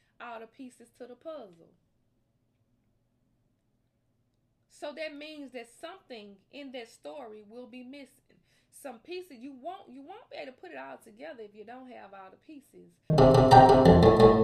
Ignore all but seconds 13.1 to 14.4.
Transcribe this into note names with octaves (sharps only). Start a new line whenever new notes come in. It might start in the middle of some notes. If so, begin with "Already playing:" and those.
Already playing: D#3
C3
C3
C3 G5 A#5
C3
F2
A2
A2